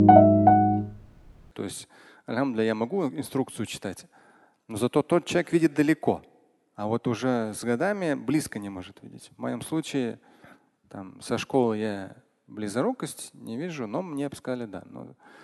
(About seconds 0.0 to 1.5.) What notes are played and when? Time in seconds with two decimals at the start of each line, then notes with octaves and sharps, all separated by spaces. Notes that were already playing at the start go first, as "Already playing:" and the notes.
Already playing: G#2 F#3
0.09 F#5
0.16 E5
0.47 F#5